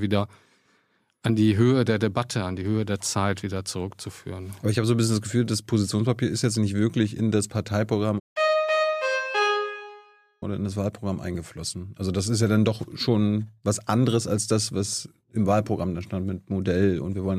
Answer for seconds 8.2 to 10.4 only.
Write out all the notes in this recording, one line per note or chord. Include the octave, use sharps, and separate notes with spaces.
D#5
D#5
C5
G#4